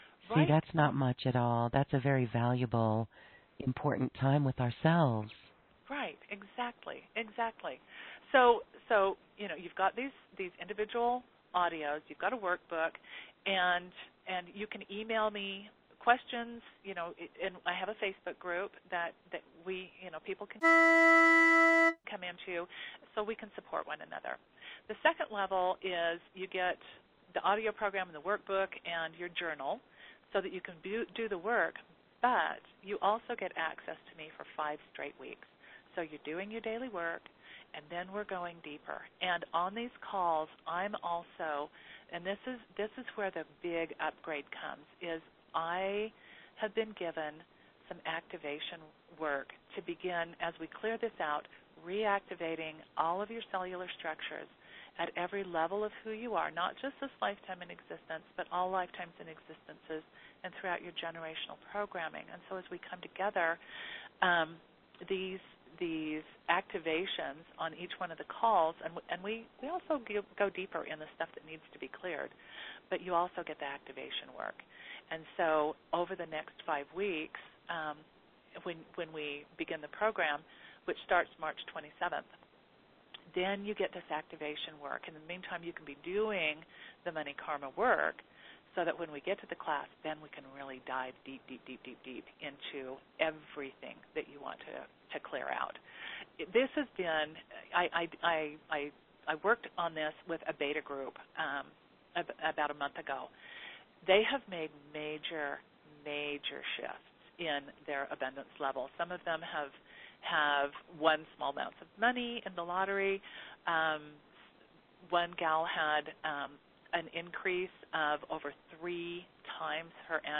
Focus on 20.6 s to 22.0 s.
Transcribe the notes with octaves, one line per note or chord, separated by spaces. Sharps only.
E4 E5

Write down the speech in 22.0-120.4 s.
come into, so we can support one another. The second level is you get the audio program and the workbook and your journal, so that you can do the work. But you also get access to me for five straight weeks. So you're doing your daily work, and then we're going deeper. And on these calls, I'm also and this is this is where the big upgrade comes is I have been given some activation work to begin as we clear this out reactivating all of your cellular structures at every level of who you are, not just this lifetime in existence, but all lifetimes in existences and throughout your generational programming. And so as we come together, um, these these activations on each one of the calls, and, and we, we also give, go deeper in the stuff that needs to be cleared, but you also get the activation work. And so over the next five weeks, um, when, when we begin the program, which starts March 27th, then you get this activation work. In the meantime, you can be doing the money karma work so that when we get to the class, then we can really dive deep, deep, deep, deep, deep into everything that you want to to clear out. This has been I I I I, worked on this with a beta group um, about a month ago. They have made major major shifts in their abundance level. Some of them have have won small amounts of money in the lottery. Um, one gal had um, an increase of over three times her